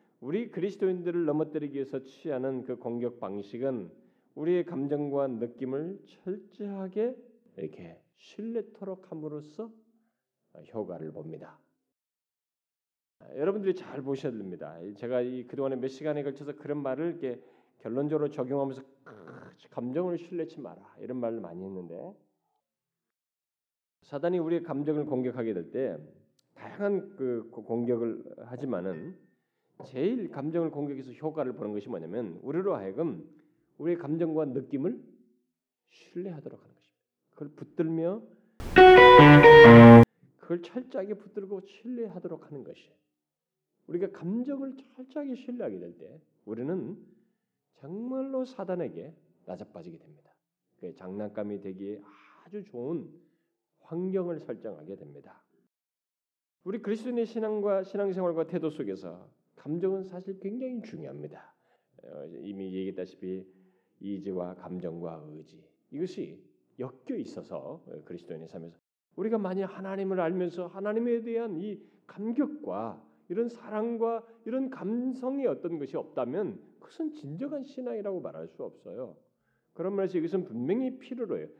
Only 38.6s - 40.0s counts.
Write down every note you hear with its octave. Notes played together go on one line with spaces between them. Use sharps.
F#4
B4
D3
A#4
A#2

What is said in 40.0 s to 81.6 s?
그걸 철저하게 붙들고 신뢰하도록 하는 것이 우리가 감정을 철저하게 신뢰하게 될 때 우리는 정말로 사단에게 나자빠지게 됩니다. 그 장난감이 되기에 아주 좋은 환경을 설정하게 됩니다. 우리 그리스도인의 신앙과 신앙생활과 태도 속에서 감정은 사실 굉장히 중요합니다. 어, 이미 얘기했다시피 이지와 감정과 의지 이것이 엮여 있어서 그리스도인의 삶에서 우리가 만약 하나님을 알면서 하나님에 대한 이 감격과 이런 사랑과 이런 감성이 어떤 것이 없다면 그것은 진정한 신앙이라고 말할 수 없어요. 그런 면에서 이것은 분명히 필요로 해요.